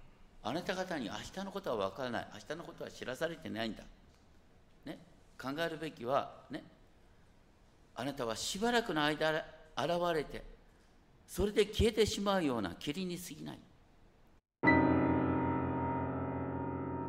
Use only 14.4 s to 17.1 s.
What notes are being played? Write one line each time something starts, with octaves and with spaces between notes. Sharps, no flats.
F1 F#2 D#4 B6